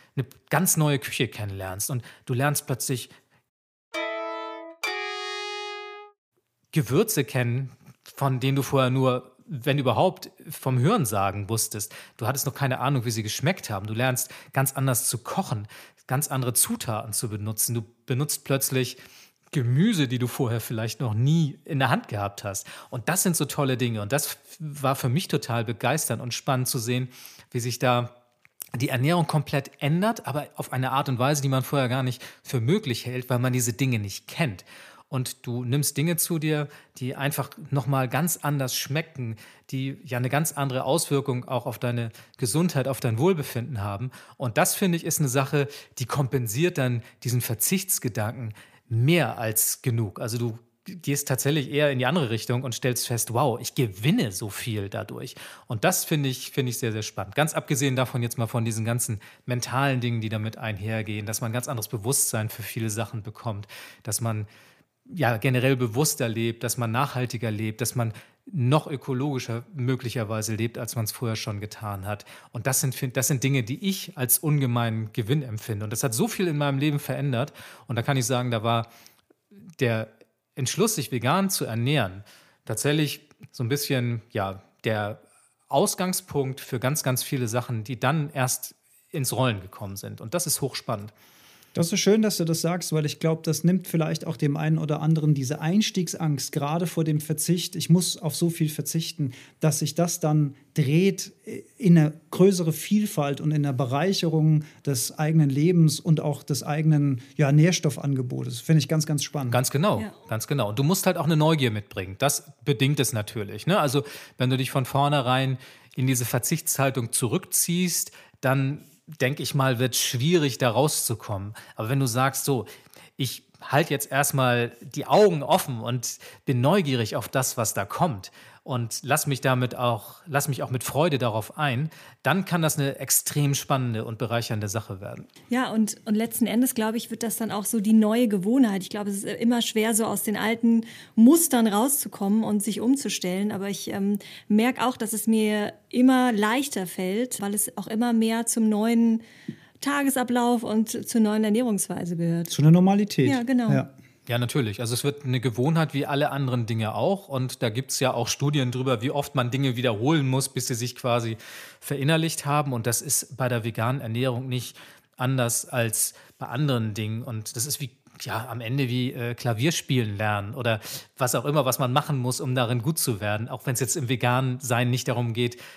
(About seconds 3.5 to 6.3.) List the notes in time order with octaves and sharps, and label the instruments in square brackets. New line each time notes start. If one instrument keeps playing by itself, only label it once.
[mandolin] E4 D#5 [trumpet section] A4
[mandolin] F#4 D6 [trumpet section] G#4